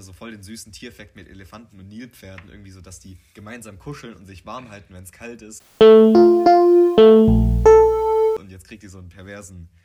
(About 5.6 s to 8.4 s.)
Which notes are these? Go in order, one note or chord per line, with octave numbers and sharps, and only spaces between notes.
A3
F4
F4
A3
A#1
A4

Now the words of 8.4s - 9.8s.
Und jetzt kriegt die so einen perversen